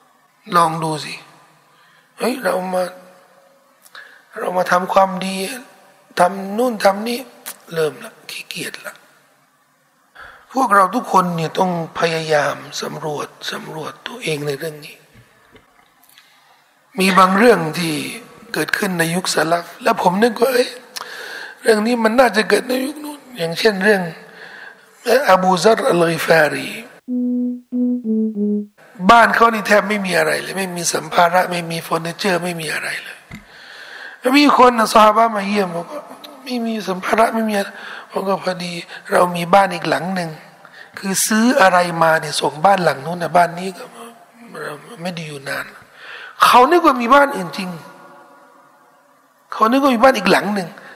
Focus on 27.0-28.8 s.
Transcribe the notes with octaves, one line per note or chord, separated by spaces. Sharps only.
B3
B3
A3
G#3